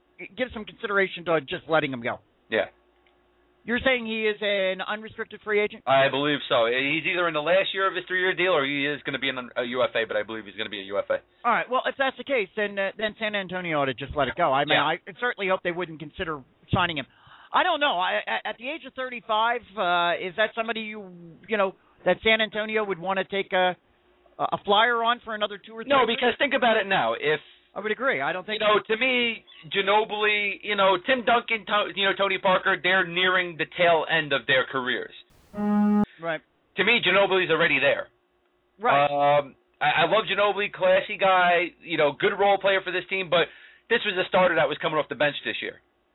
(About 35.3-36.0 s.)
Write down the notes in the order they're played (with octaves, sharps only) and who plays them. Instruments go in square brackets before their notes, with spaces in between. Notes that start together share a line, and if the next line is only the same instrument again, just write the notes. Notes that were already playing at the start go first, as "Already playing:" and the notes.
[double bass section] G#3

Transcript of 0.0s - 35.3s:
give some consideration to just letting him go. Yeah. You're saying he is an unrestricted free agent? I believe so. He's either in the last year of his three-year deal, or he is going to be in a UFA. But I believe he's going to be a UFA. All right. Well, if that's the case, then uh, then San Antonio ought to just let it go. I mean, Yeah. I certainly hope they wouldn't consider signing him. I don't know. I, at- at the age of 35, uh, is that somebody you you know that San Antonio would want to take a a flyer on for another two or three. No, years? because think about it now. If I would agree. I don't think you know, to me, Ginobili, you know, Tim Duncan, to, you know, Tony Parker, they're nearing the tail end of their careers.